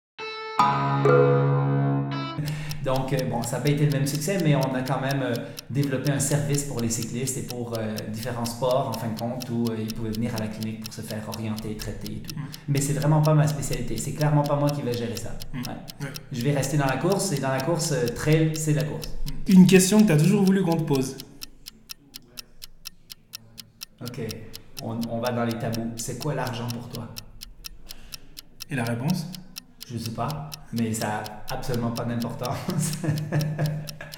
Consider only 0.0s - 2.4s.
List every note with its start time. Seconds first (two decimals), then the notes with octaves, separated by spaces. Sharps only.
0.20 A4
0.59 C#2 C#3 G#5 B5 D#6
1.05 G#4 B4
2.13 E4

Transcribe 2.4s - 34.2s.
Donc, euh, bon, ça n'a pas été le même succès, mais on a quand même euh, développé un service pour les cyclistes et pour euh, différents sports, en fin de compte, où euh, ils pouvaient venir à la clinique pour se faire orienter, traiter et tout. Mm. Mais c'est vraiment pas ma spécialité. C'est clairement pas moi qui vais gérer ça. Mm. Ouais. Je vais rester dans la course et dans la course, trail, c'est de la course. Une question que tu as toujours voulu qu'on te pose. Ok, on, on va dans les tabous. C'est quoi l'argent pour toi? Et la réponse Je sais pas, mais ça a absolument pas d'importance.